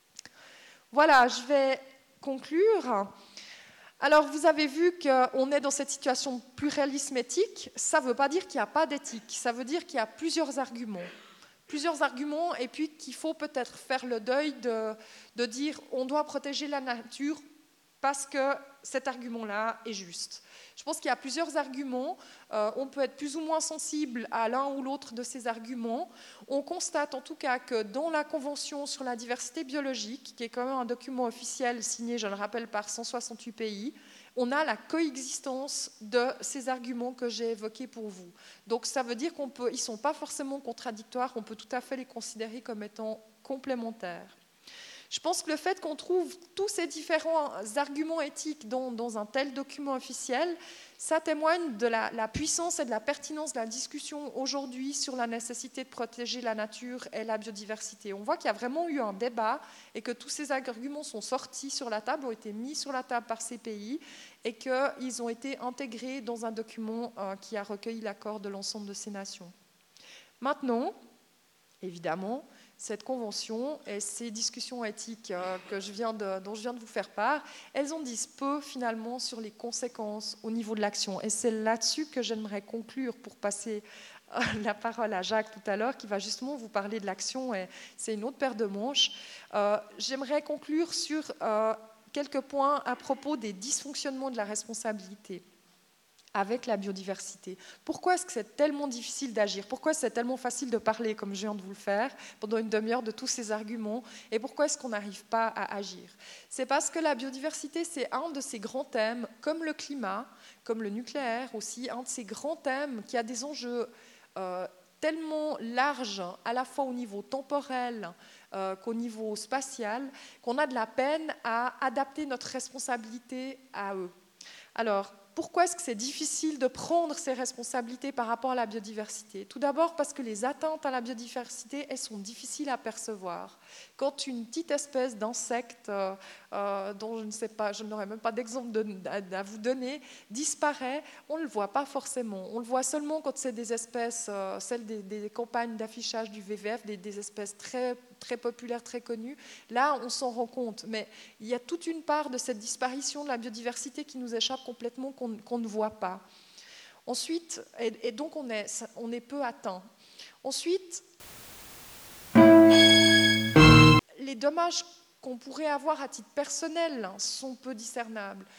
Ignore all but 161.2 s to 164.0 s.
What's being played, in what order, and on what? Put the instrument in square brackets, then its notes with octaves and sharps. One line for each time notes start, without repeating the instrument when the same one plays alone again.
[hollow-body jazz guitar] A2 E4
[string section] G#6 C#7
[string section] A#1 C6 E6 [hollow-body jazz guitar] D#3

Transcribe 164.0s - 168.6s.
les dommages qu'on pourrait avoir à titre personnel sont peu discernables.